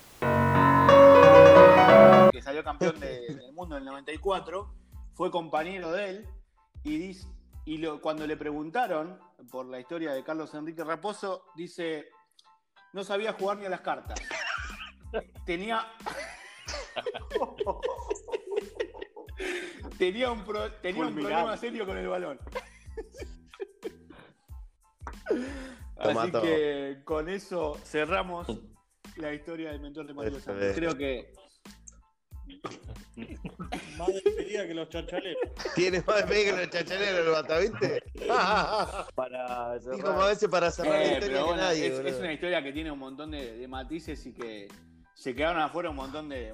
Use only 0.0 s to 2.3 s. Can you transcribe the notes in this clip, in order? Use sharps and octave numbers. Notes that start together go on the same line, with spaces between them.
F#1
F#2
F#2 C#5
B4
D#3 C#5
B4
C#5
F#3 B4 D#5
F#5
C#2 C#5 E5
C#5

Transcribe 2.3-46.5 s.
que salió campeón de- del mundo en el 94, fue compañero de él y, dice, y lo- cuando le preguntaron por la historia de Carlos Enrique Raposo, dice, no sabía jugar ni a las cartas. Tenía... tenía un, pro- tenía un problema serio con el balón. Toma Así todo. que con eso cerramos la historia del mentor de Mario Santos. Excelente. Creo que Más despedida que los chachaleros. Tiene más despedida que los chachaleros el bata, ¿viste? Para Y como a cerrar. veces para cerrar la Eh, historia pero que bueno, nadie, es una historia que tiene un montón de, de matices y que se quedaron afuera un montón de,